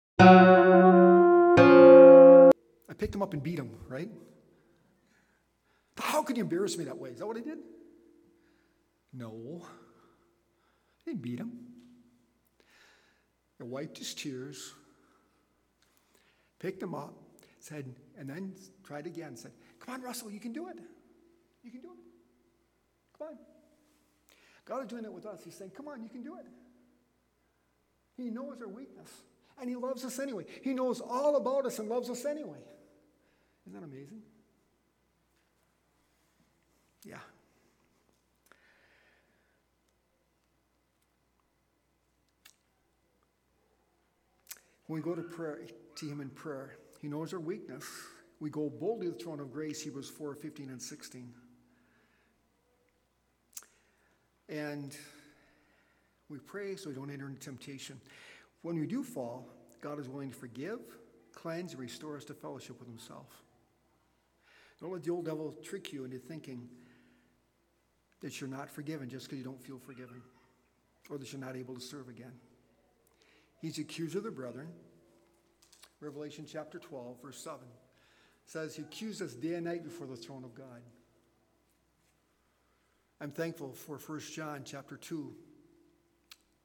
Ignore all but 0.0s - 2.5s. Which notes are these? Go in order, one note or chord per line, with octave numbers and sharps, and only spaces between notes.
F#3 F4
F#4
F4
F#4
F4
F#4
F4
F#4
F4
F3 C#4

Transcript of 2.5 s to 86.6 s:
I picked him up and beat him, right? How could you embarrass me that way? Is that what I did? No. I didn't beat him. I wiped his tears, picked him up, said, and then tried again, said, Come on, Russell, you can do it. You can do it. Come on. God is doing it with us. He's saying, Come on, you can do it. He knows our weakness, and He loves us anyway. He knows all about us and loves us anyway. Isn't that amazing? Yeah. When we go to prayer to Him in prayer, He knows our weakness. We go boldly to the throne of grace, Hebrews 4 15 and 16. And we pray so we don't enter into temptation. When we do fall, God is willing to forgive, cleanse, and restore us to fellowship with Himself. Don't let the old devil trick you into thinking that you're not forgiven just because you don't feel forgiven or that you're not able to serve again. He's accuser of the brethren. Revelation chapter 12, verse 7 says he accused us day and night before the throne of God. I'm thankful for 1 John chapter 2,